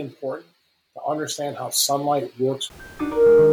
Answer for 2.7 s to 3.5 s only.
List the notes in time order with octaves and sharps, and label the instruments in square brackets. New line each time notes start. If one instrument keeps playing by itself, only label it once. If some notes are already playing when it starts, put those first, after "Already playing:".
[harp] G6
D4 D#4 F#4 D6 D#6 A6
A#4 D5
G#3
D#3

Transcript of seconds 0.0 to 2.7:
important to understand how sunlight works